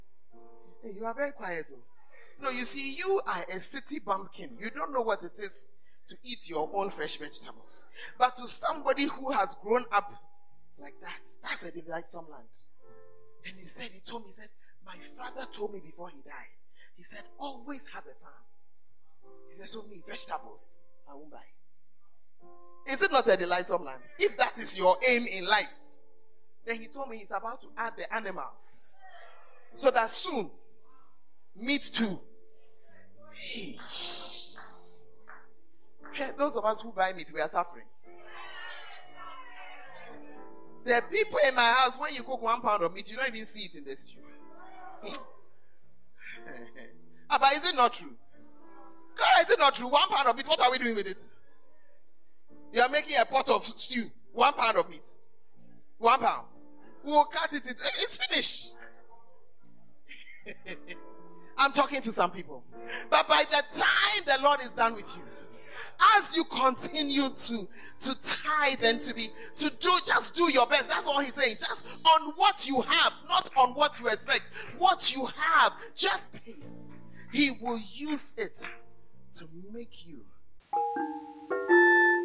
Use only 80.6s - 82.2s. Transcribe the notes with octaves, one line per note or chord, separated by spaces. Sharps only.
A#4 G#5
D4 D#4
G4 B4 E5
F4 A5 A#5 E6